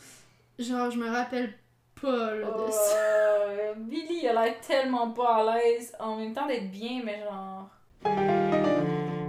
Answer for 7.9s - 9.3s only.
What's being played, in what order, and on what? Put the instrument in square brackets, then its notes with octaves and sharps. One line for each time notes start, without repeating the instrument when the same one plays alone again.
[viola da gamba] D#3 G3 [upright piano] G#4 G#5
[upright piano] G4 G5
F4 F5
D#4 D#5
D4 D5
[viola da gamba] D3 F3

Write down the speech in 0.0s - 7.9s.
Genre, je me rappelle pas là, de ça. Oh, Billy, il a l'air tellement pas à l'aise. En même temps d'être bien, mais genre.